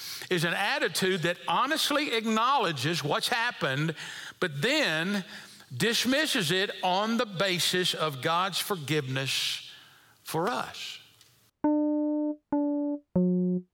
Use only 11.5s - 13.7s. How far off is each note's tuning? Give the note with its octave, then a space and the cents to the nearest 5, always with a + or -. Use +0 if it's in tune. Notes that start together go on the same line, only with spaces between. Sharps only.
D4 +35
D4 -20
F#3 -40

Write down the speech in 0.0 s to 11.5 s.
is an attitude that honestly acknowledges what's happened, but then dismisses it on the basis of God's forgiveness for us.